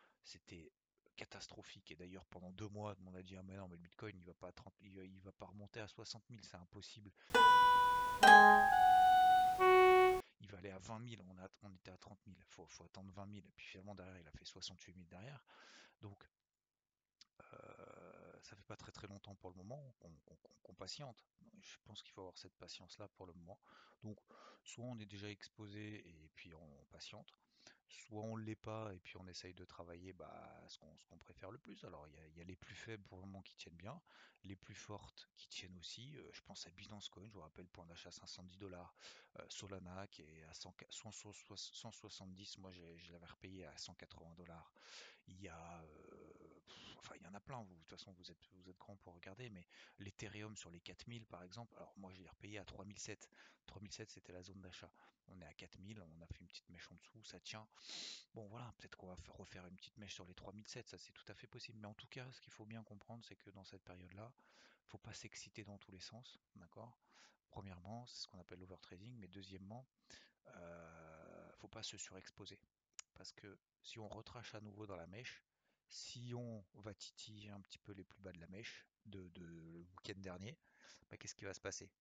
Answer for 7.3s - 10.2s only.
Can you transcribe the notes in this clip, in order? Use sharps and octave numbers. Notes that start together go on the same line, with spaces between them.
B4
G#3 G5 G#5
F#5
F#4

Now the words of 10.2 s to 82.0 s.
Il va aller à 20 000. On, était à 30 000. Faut, faut attendre 20 000. Et puis finalement derrière, il a fait 68 000 derrière. Donc ça fait pas très très longtemps pour le moment qu'on patiente. Je pense qu'il faut avoir cette patience-là pour le moment. Donc, soit on est déjà exposé et puis on patiente, soit on ne l'est pas et puis on essaye de travailler bah, ce qu'on préfère le plus. Alors il y, a les plus faibles pour le moment qui tiennent bien, les plus fortes qui tiennent aussi. Euh, je pense à Binance Coin, je vous rappelle, point d'achat 510 dollars. Euh, Solana qui est à 170, moi je l'avais repayé à 180 dollars. Il y a, euh, y en a plein. Vous, de toute façon vous êtes vous êtes grand pour regarder, mais l'Ethereum sur les 4000 par exemple. Alors moi je l'ai repayé à 3007. 3007 c'était la zone d'achat. On est à 4000, on a fait une petite mèche en dessous, ça tient. Bon voilà, peut-être qu'on va refaire une petite mèche sur les 3007, ça c'est tout à fait possible. Mais en tout cas, ce qu'il faut bien comprendre, c'est que dans cette période-là, faut pas s'exciter dans tous les sens, d'accord? Premièrement, c'est ce qu'on appelle l'overtrading, mais deuxièmement, euh, faut pas se surexposer. Parce que si on retrache à nouveau dans la mèche, si on va titiller un petit peu les plus bas de la mèche de, le week-end dernier, bah, qu'est-ce qui va se passer?